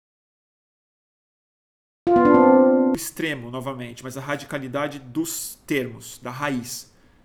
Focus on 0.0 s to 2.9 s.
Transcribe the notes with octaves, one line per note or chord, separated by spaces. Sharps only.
F4
B3
D4
C4